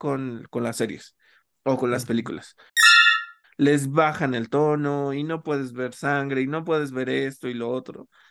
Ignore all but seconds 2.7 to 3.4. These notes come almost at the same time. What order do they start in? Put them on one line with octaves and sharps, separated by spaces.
A#6 A6 E6 F6